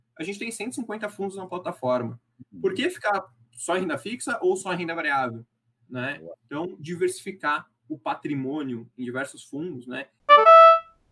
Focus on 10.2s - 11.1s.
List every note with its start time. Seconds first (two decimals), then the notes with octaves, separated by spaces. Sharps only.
10.30 D5
10.37 A4
10.45 E5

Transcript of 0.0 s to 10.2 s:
A gente tem 150 fundos na plataforma. Por que ficar só em renda fixa ou só em renda variável? Né? Então, diversificar o patrimônio em diversos fundos, né?